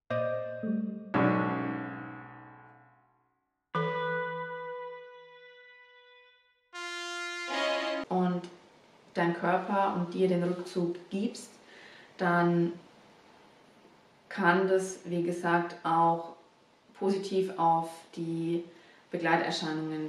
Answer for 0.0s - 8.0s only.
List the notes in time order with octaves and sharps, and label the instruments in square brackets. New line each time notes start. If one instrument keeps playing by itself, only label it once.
[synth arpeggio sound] A#2 [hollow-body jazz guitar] C5 D5 D#5
[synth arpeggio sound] G3 A3
[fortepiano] B1 G#2 C#4 D4
[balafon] E3 A4 [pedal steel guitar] B4
[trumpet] F4
[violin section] C#4 E4 D#5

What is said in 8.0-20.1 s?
und dein Körper und dir den Rückzug gibst, dann kann das, wie gesagt, auch positiv auf die Begleiterscheinungen